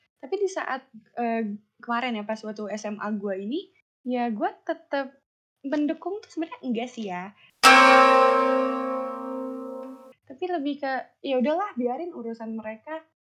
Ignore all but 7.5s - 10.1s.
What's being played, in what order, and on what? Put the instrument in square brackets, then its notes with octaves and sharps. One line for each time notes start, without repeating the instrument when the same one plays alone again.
[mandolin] A#3 C4 C#5